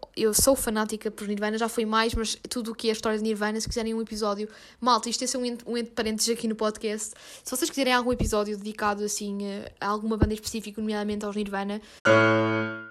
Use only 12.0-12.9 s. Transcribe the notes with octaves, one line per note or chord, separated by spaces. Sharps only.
A2 C#5 F6 F#6